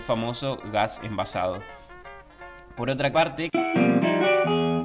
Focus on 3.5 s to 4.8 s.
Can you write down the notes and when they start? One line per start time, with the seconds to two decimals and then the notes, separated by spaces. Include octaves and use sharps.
3.54 E4 F#5
3.75 B2 F3 G3 A#3 C4
4.02 F3 G3 D#4 E4
4.21 F#4 G4 D5
4.44 E2 G#4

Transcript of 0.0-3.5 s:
famoso gas envasado. Por otra parte,